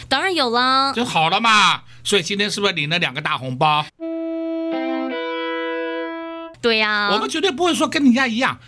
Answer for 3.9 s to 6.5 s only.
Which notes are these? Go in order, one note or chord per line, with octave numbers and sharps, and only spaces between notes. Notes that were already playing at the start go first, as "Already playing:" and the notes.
E4
C4
E4 B4